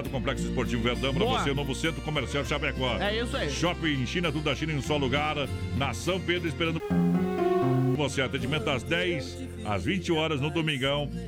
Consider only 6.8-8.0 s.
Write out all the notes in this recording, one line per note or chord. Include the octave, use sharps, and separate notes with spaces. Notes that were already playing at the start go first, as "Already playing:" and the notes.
Already playing: G#4
F2
F#3 F#4
F4
C3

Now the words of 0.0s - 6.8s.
do Complexo Esportivo Verdão para Boa. você, novo centro comercial Chapecó. É isso aí. Shopping China, tudo da China em um só lugar, na São Pedro esperando